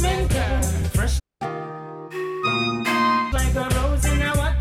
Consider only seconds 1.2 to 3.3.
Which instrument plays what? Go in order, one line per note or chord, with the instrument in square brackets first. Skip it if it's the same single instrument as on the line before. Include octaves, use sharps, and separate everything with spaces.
[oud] D#3 F4 G4
[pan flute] F#4
[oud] D2 A#2 F5 [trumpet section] D#6
[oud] F3 [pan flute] A#3 [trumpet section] D#4 C6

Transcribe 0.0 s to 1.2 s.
men, girl. Fresh